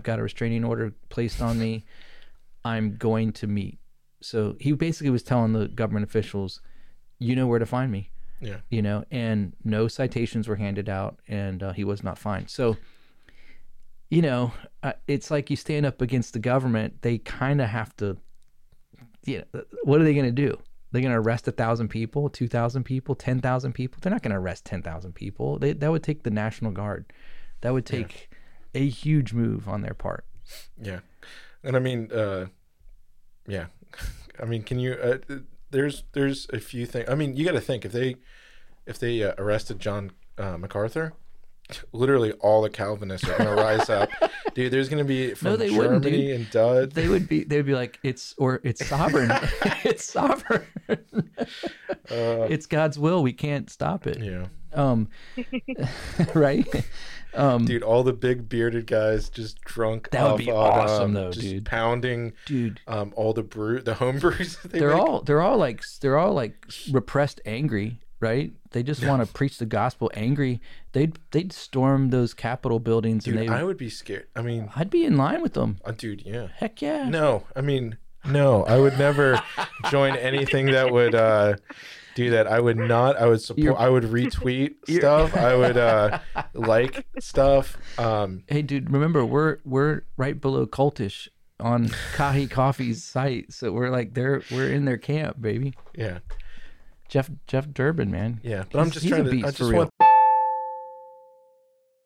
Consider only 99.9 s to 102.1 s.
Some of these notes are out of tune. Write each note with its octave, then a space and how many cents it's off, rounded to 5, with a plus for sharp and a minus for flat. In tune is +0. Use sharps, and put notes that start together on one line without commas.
C5 +0 A5 -10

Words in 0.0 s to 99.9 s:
got a restraining order placed on me. I'm going to meet." So he basically was telling the government officials, "You know where to find me." Yeah. You know, and no citations were handed out, and uh, he was not fined. So, you know, uh, it's like you stand up against the government. They kind of have to. You know, what are they going to do? They're going to arrest a thousand people, two thousand people, ten thousand people. They're not going to arrest ten thousand people. They, that would take the National Guard. That would take a huge move on their part. Yeah, and I mean, uh, yeah, I mean, can you? Uh, there's there's a few things. I mean, you got to think if they if they uh, arrested John uh, MacArthur, literally all the Calvinists are going to rise up, dude. There's going to be from No, they wouldn't, Germany dude. and Dutch. They would be. They'd be like, "It's or it's sovereign. it's sovereign. it's God's will. We can't stop it." yeah, Um, right? Um, dude, all the big bearded guys just drunk. That would be on, awesome, um, though, just dude. Pounding, dude. um, all the brew, the home brews. That they they're make. all they're all like they're all like repressed angry right they just want to preach the gospel angry they'd they'd storm those capitol buildings Dude, and they I would be scared. I mean, i'd be in line with them uh, dude, yeah. heck yeah No, I mean, no, I would never join anything that would uh, do that. I would not. I would support. You're- I would retweet stuff. I would uh, like stuff. Um, hey dude remember we're we're right below cultish on kahi coffee's site so we're like they're we're in their camp baby yeah, jeff jeff durbin man yeah. But I'm just trying to. beast I for just real. want